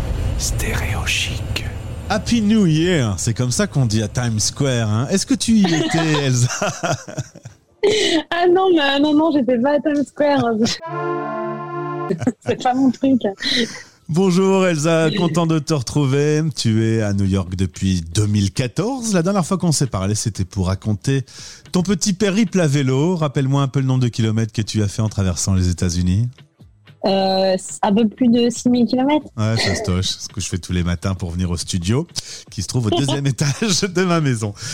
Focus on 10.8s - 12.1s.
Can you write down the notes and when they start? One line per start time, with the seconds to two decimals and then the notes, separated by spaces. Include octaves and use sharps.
10.81 E4
10.88 D3 F4
11.15 A3
11.43 D3
11.69 D3